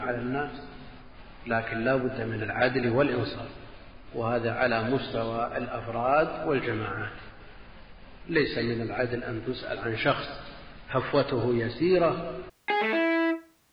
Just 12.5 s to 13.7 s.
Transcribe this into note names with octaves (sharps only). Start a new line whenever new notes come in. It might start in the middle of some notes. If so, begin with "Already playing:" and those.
G#4
A3
E4